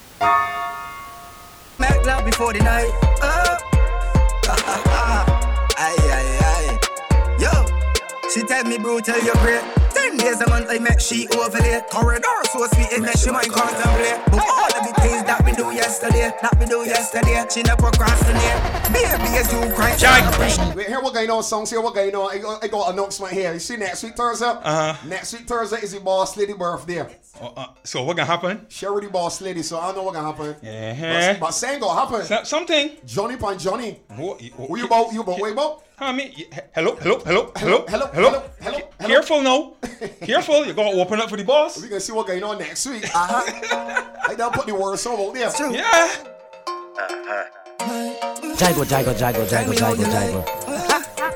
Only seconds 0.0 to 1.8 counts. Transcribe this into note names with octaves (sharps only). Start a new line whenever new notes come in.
F5 A#5 C#6 D#6 A6